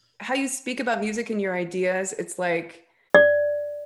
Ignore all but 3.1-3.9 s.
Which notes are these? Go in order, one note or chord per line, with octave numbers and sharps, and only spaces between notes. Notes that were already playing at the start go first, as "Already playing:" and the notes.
D5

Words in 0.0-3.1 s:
how you speak about music and your ideas. It's like